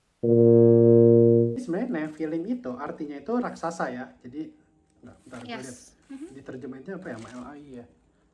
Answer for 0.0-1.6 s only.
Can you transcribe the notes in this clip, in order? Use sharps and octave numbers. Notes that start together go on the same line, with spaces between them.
A#2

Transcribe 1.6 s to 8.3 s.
sebenarnya Nephilim itu artinya itu raksasa ya. Jadi, bentar, bentar gue lihat. Yes. Diterjemahnya apa ya, MLI ya.